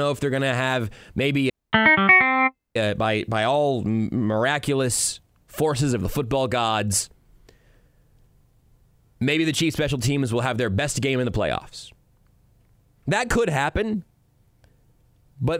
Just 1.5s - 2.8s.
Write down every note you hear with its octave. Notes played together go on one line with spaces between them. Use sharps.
A3
D#4
G3
F#4
C4